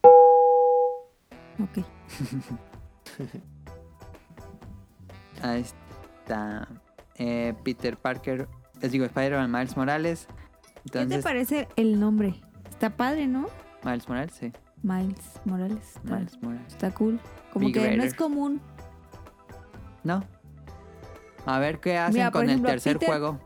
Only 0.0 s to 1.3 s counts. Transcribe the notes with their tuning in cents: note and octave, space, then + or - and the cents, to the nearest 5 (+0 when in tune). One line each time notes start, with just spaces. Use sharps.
B4 +0 G#5 -30